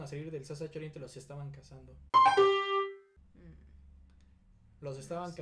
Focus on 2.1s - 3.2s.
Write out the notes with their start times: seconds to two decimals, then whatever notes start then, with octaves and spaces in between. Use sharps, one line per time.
2.14 C6
2.26 G5
2.37 G4